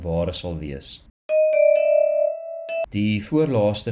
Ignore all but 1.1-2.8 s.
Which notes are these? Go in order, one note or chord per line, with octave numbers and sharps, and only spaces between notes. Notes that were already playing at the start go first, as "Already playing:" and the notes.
D#5
D5
E5
E5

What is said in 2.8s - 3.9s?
Die voorlaaste